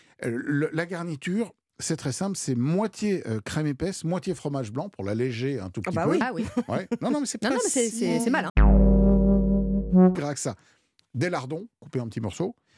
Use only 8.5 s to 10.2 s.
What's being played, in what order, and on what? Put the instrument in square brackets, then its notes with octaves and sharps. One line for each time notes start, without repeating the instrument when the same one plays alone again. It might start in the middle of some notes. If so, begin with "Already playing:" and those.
[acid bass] G#1 [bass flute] G3
[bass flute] F#3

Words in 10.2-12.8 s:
gras que ça. Des lardons coupés en petits morceaux,